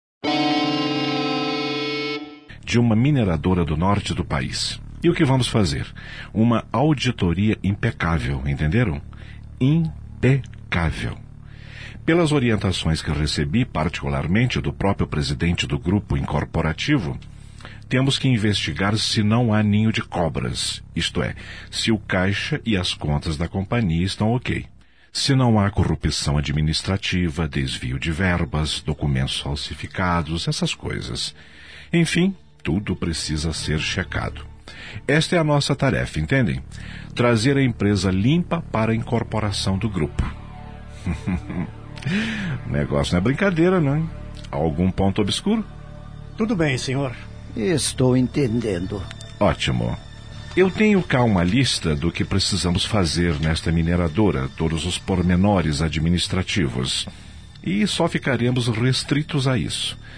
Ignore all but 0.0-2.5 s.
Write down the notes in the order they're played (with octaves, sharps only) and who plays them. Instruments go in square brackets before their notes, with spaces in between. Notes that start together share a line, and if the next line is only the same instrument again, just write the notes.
[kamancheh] C4 [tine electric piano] D4 D#4 [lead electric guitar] A4 F#5